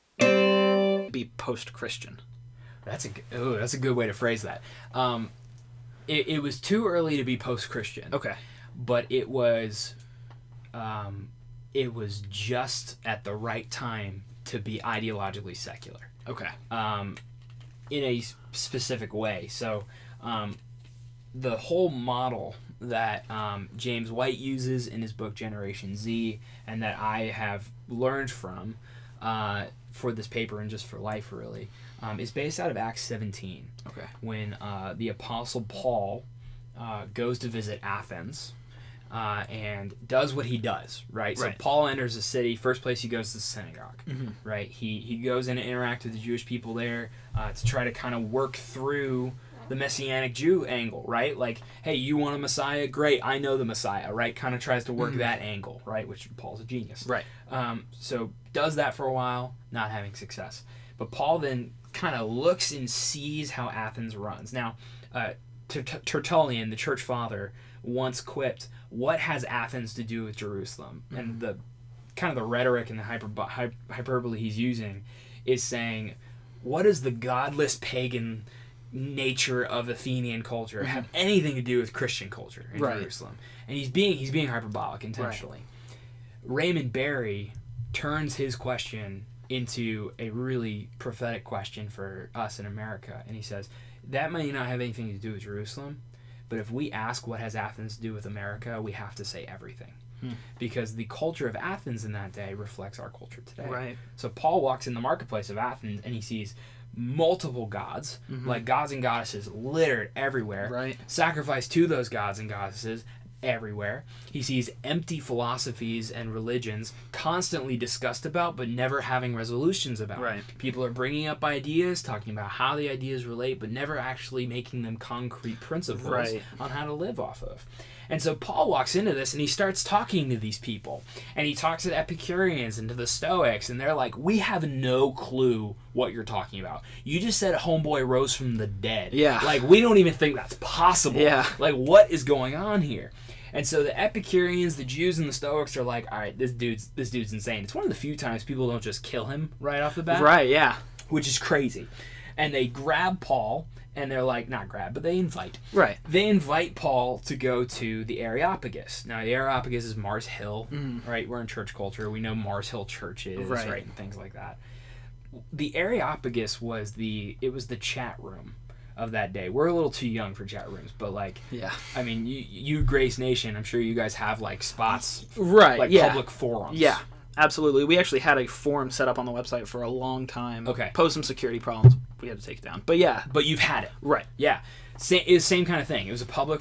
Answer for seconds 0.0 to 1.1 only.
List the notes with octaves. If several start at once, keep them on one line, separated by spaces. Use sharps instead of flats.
G3 C4 D5